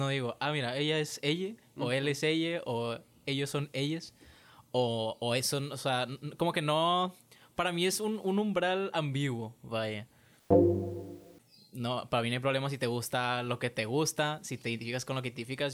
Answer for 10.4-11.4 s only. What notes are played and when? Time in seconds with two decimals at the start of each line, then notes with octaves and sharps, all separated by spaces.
10.50 G2 F3